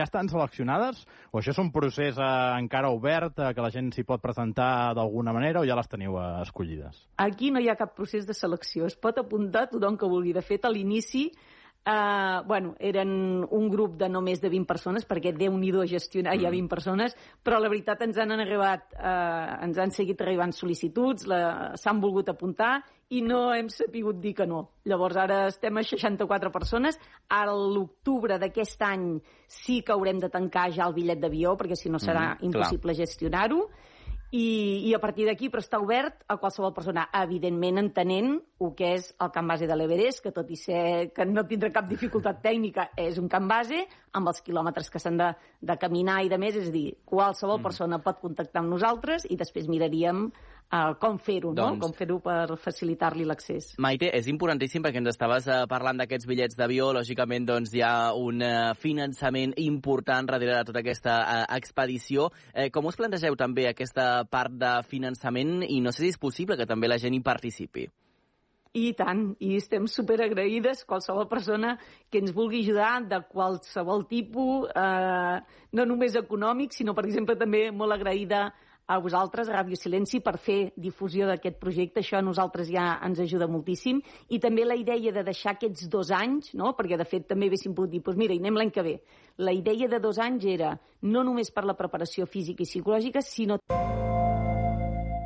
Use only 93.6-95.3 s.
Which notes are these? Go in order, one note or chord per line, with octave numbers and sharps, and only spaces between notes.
A1 A2 G3 C5 F5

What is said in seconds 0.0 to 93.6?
estan seleccionades? O això és un procés eh, encara obert eh, que la gent s'hi pot presentar d'alguna manera o ja les teniu eh, escollides? Aquí no hi ha cap procés de selecció. Es pot apuntar tothom que vulgui. De fet, a l'inici Uh, bueno, eren un grup de no més de 20 persones, perquè déu nhi gestionar mm. ha 20 persones, però la veritat ens han arribat, uh, ens han seguit arribant sol·licituds, s'han volgut apuntar i no hem sapigut dir que no. Llavors ara estem a 64 persones, ara l'octubre d'aquest any sí que haurem de tancar ja el bitllet d'avió, perquè si no serà mm, impossible gestionar-ho, i, i a partir d'aquí però està obert a qualsevol persona, evidentment entenent el que és el camp base de l'Everest, que tot i ser que no tindrà cap dificultat tècnica, és un camp base amb els quilòmetres que s'han de, de caminar i de més, és a dir, qualsevol mm. persona pot contactar amb nosaltres i després miraríem uh, com fer-ho, doncs, no? com fer-ho per facilitar-li l'accés. Maite, és importantíssim perquè ens estaves uh, parlant d'aquests bitllets d'avió, lògicament doncs, hi ha un uh, finançament important darrere de tota aquesta uh, expedició. Uh, com us plantegeu també aquesta part de finançament i no sé si és possible que també la gent hi participi? I tant, i estem superagraïdes qualsevol persona que ens vulgui ajudar de qualsevol tipus, eh, no només econòmic, sinó, per exemple, també molt agraïda a vosaltres, a Ràdio Silenci, per fer difusió d'aquest projecte. Això a nosaltres ja ens ajuda moltíssim. I també la idea de deixar aquests dos anys, no? perquè de fet també haguéssim pogut dir, doncs mira, anem l'any que ve. La idea de dos anys era no només per la preparació física i psicològica, sinó